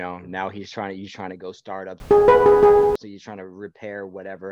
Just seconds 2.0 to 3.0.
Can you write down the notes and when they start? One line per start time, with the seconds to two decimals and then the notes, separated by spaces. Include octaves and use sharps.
2.11 G#4
2.28 B4
2.46 G#4
2.63 G#4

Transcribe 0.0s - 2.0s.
know, now he's trying to he's trying to go startup,